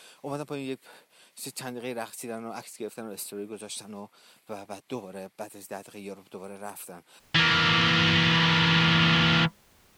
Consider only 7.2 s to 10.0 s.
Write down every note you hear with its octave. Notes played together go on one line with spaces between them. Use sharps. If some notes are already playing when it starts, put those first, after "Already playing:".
E3 A#3